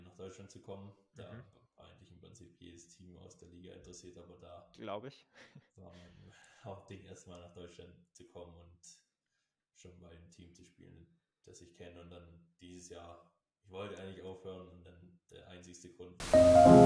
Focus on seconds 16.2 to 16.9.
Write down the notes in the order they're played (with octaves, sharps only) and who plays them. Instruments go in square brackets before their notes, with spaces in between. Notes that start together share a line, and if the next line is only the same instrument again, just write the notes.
[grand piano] F2 [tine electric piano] D#5
[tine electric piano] F5
[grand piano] C3 F3 G#3 C4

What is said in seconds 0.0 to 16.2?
nach Deutschland zu kommen. Da mhm. war eigentlich im Prinzip jedes Team aus der Liga interessiert, aber da glaube ich war mein Hauptding erstmal nach Deutschland zu kommen und schon bei einem Team zu spielen, das ich kenne und dann dieses Jahr, ich wollte eigentlich aufhören und dann der einzigste Grund,